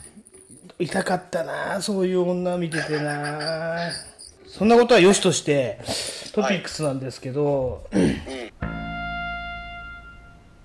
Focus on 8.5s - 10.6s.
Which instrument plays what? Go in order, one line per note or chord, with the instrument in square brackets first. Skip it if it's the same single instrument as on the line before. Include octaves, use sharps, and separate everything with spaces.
[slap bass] A1 [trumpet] F5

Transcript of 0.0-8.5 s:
いたかったなそういう女見ててな。そんなことは良しとして、トピックスなんですけど、